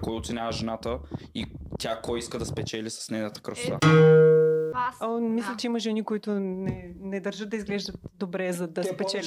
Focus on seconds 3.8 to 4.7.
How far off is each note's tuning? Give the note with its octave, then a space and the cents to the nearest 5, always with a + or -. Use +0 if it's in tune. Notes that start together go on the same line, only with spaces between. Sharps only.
D#3 +25